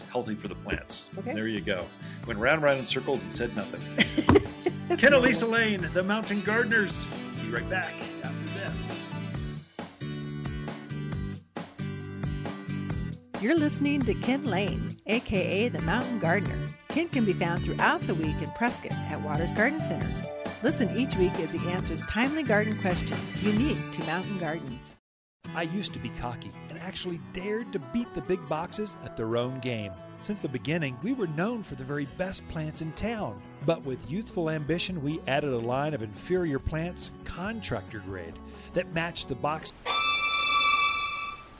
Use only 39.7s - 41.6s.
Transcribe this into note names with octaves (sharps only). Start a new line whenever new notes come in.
D6 E6